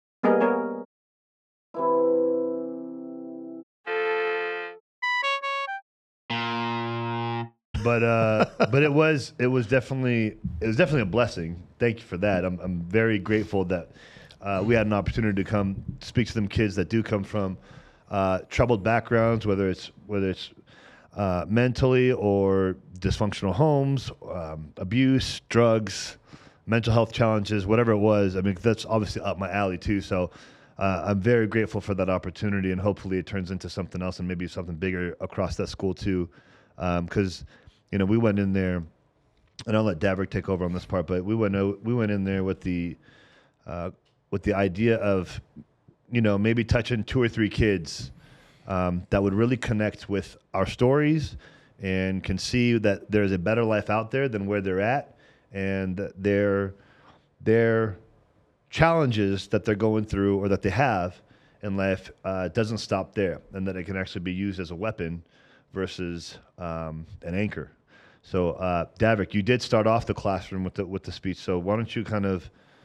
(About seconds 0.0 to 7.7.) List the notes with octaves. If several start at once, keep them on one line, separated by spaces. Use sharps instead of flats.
G3 A#3 B3 G#4 A#4 D#5
B3 A#4 C#5 G#5
C3 E3 E4
F3 A4
B5
C#5
C#5
G5
A#2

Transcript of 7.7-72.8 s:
But uh, but it was it was definitely it was definitely a blessing. Thank you for that. I'm I'm very grateful that uh, we had an opportunity to come speak to them kids that do come from uh, troubled backgrounds, whether it's whether it's uh, mentally or dysfunctional homes, um, abuse, drugs, mental health challenges, whatever it was. I mean, that's obviously up my alley too. So uh, I'm very grateful for that opportunity, and hopefully it turns into something else and maybe something bigger across that school too. Because you know we went in there, and I'll let Davrick take over on this part, but we went we went in there with the uh, with the idea of you know maybe touching two or three kids um, that would really connect with our stories and can see that there's a better life out there than where they're at and their their challenges that they're going through or that they have in life uh, doesn't stop there and that it can actually be used as a weapon versus um, an anchor. So uh, Davrick, you did start off the classroom with the with the speech. So why don't you kind of